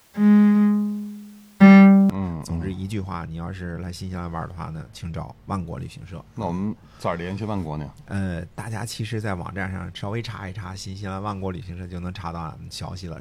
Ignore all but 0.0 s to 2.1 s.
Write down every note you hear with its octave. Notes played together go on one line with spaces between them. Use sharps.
G#3
G3